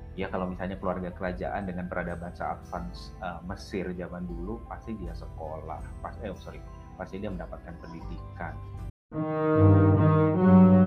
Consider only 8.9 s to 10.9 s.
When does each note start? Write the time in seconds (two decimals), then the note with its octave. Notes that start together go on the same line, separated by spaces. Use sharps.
9.16 D#3
9.57 G2
9.98 D#3
10.38 G2 F#3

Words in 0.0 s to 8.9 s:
ya kalau misalnya keluarga kerajaan dengan peradaban advance uh, Mesir zaman dulu pasti dia sekolah, pasti eh sorry, pasti dia mendapatkan pendidikan.